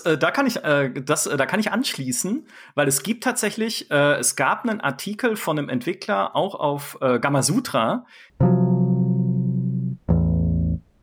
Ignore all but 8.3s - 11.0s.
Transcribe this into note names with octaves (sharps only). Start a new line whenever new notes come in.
C3 F3 F#3
A1 E2